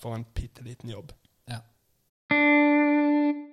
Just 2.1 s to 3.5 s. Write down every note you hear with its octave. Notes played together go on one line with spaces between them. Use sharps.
D4